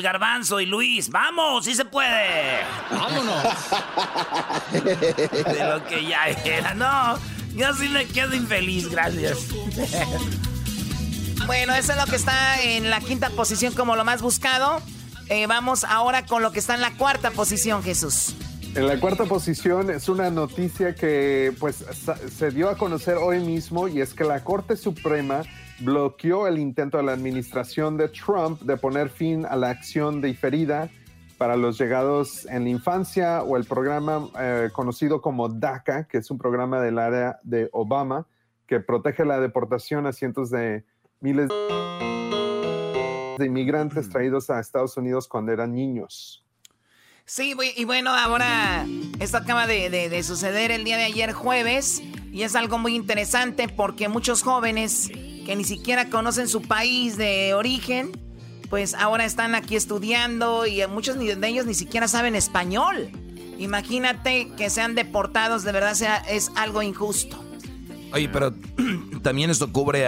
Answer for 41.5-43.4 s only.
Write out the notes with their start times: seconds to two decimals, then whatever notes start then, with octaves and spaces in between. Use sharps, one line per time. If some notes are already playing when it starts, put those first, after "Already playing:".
Already playing: G#3
41.69 F3
42.00 A#2
42.31 G#3
42.63 E3
42.94 C3